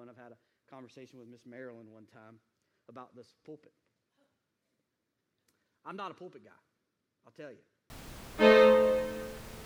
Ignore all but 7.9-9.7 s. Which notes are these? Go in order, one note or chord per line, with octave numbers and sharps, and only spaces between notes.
A3 D#4 A4 C5 D#5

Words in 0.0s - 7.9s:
and I've had a conversation with Miss Marilyn one time about this pulpit. I'm not a pulpit guy, I'll tell you.